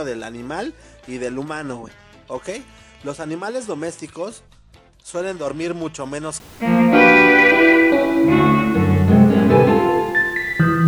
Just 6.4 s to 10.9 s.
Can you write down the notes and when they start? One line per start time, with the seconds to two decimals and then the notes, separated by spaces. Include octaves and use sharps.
6.61 F3 A#3
6.93 D4 F#4 G4 B4 F5
7.52 E4
7.92 C#4 E4
8.24 D2 F#4
8.74 F#2 D3
9.08 C3 F#3 G#3
9.30 A2 G#3 A#3 C#4
9.48 D#2 C3 G4 A4 B4 G#5
9.67 F4 F5 A5
10.15 A6
10.36 B6
10.60 E3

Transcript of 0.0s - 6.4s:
del animal y del humano, güey. ¿ok? Los animales domésticos suelen dormir mucho menos